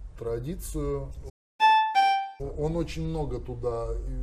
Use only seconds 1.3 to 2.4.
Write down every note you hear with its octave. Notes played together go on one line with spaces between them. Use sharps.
A5
G5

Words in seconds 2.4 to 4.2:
он очень много туда